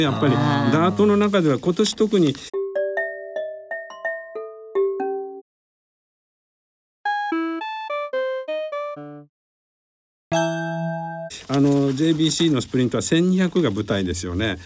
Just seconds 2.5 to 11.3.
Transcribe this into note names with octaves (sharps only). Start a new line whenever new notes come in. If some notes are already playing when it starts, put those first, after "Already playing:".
G4
D5
E5
D#5
E5
C6
E5
A4
G4
C#4
G#5
E4
A5
D5
C5
D#5
D5
D3
E3 E5 G#5 G6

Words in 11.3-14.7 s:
あの JBC のスプリントは1200が舞台ですよね。